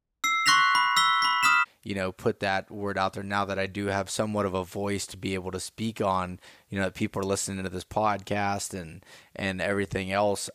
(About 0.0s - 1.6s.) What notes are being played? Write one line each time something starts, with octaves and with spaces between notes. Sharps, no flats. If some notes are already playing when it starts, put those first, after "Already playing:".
E6 C7
C6 C#6 F#6 A#6 B6 F7
B5
E6 B6 G7
B5 B6
D#6 F6 B6 E7